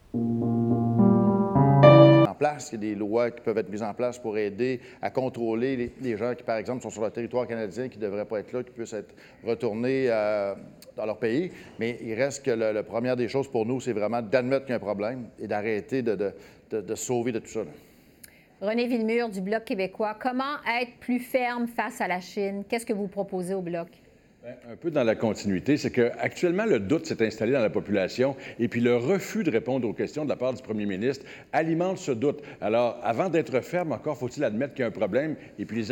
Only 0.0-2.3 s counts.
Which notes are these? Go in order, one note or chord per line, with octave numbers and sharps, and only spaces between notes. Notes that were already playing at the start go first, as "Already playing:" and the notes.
A#2
A#2
A#2
G3
G3
C#3
E3 D5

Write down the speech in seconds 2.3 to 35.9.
en place, il y a des lois qui peuvent être mises en place pour aider à contrôler les, gens qui, par exemple, sont sur le territoire canadien, qui ne devraient pas être là, qui puissent être retournés euh, dans leur pays. Mais il reste que la première des choses pour nous, c'est vraiment d'admettre qu'il y a un problème et d'arrêter de, sauver de tout ça. René Villemur du Bloc québécois, comment être plus ferme face à la Chine? Qu'est-ce que vous proposez au Bloc? Ben, un peu dans la continuité, c'est qu'actuellement, le doute s'est installé dans la population et puis le refus de répondre aux questions de la part du premier ministre alimente ce doute. Alors, avant d'être ferme, encore faut-il admettre qu'il y a un problème et puis les